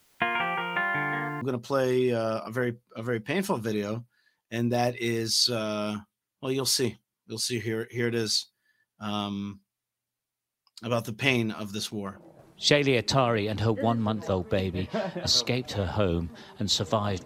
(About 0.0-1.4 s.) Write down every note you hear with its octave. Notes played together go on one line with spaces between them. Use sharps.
A#3 F4
A#4
F3 G4
F3 A#4
G3 F4
D3
A#3